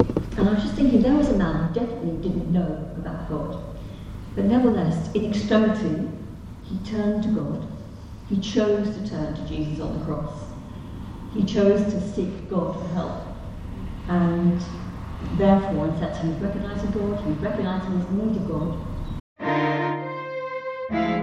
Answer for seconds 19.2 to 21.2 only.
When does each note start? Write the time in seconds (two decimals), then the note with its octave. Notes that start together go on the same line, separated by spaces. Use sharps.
19.40 D3 D#4 F4 A#4
19.97 C5
20.90 D2 F3 G#3 E4 F5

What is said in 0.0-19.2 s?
and I was just thinking there was a man who definitely didn't know about God, but nevertheless, in extremity, he turned to God. He chose to turn to Jesus on the cross. He chose to seek God for help, and therefore, in fact, he was recognizing God. He was recognizing his need of God,